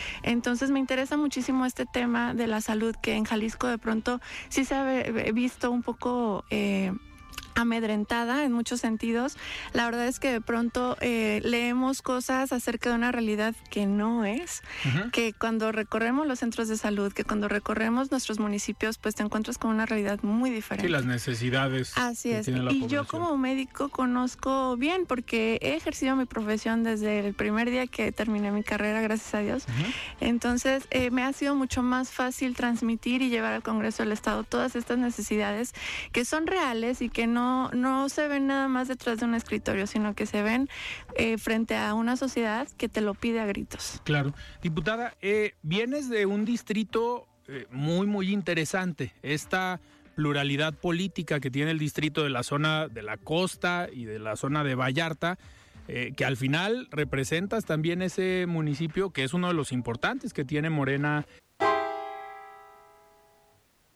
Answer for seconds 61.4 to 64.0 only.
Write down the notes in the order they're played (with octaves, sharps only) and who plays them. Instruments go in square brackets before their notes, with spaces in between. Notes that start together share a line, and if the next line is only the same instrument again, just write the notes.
[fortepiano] E4 G4 G#4 G5 C6